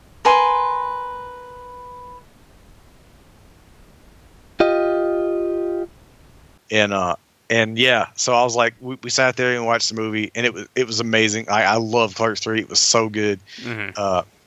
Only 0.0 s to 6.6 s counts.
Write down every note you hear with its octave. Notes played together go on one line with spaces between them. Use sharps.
A#4 B4 G#5 C6
F4 G4 D#5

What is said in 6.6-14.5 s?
and uh and yeah, so I was like, we, we sat there and watched the movie, and it was it was amazing. I I love Clerks three. It was so good. hmm Uh,